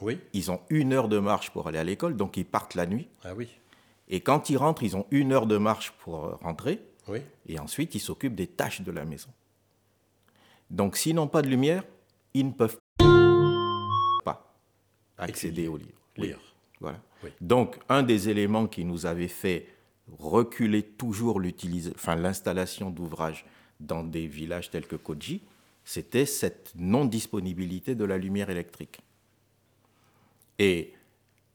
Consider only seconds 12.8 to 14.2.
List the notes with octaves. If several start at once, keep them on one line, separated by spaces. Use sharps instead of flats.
G#2 D3 F4
C6
C#6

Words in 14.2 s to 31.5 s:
pas accéder aux livres. Lire. Voilà. Donc, un des éléments qui nous avait fait reculer toujours l'installation d'ouvrages dans des villages tels que Koji, c'était cette non-disponibilité de la lumière électrique. Et